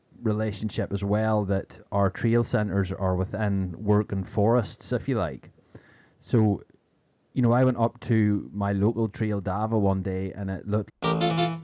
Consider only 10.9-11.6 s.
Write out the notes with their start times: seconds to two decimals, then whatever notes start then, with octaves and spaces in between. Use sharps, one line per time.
11.03 A1 G4 A#4
11.21 F4 A4
11.30 E3
11.38 F4 A4